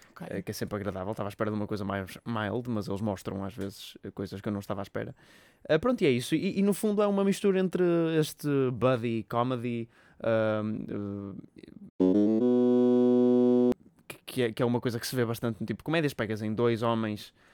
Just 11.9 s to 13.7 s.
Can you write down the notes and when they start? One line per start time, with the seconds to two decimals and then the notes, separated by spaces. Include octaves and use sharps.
12.00 F#2
12.14 G#2
12.27 A2
12.40 B2